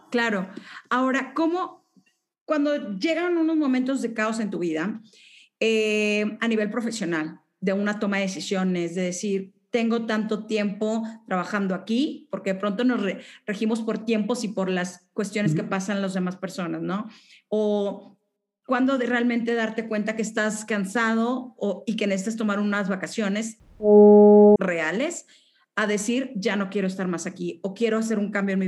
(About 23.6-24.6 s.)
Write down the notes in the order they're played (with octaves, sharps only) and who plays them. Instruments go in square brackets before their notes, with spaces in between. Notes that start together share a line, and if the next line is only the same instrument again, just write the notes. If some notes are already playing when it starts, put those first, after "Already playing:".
[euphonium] G#3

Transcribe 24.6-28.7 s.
reales a decir, ya no quiero estar más aquí o quiero hacer un cambio en mi